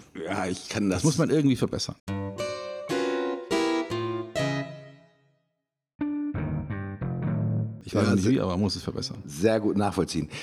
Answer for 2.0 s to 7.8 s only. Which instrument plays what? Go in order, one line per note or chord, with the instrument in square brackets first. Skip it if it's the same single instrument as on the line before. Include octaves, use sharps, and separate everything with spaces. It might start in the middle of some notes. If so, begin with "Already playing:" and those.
[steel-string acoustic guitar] G2
F#4 C5 D5
C4 C#4 F4 F#4 A#4 B4
B3 E4 G4 G#4 A#4
A2 F4
C#3 E3 D#5 E5
[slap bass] D4
G1 D#2 C3 D#3
G2
F1
A2 D#3 F#3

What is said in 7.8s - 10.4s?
Ich weiß ja, nicht wie, aber man muss es verbessern. Sehr gut nachvollziehen.